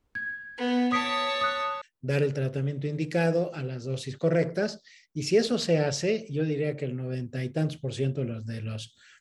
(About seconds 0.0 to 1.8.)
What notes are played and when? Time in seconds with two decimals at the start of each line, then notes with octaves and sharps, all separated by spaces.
0.15 G#6
0.58 B3
0.92 C#5 A5 D#6 B6 D7
1.41 D#6 F#6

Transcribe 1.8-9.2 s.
dar el tratamiento indicado a las dosis correctas. Y si eso se hace, yo diría que el noventa y tantos por ciento de los, de los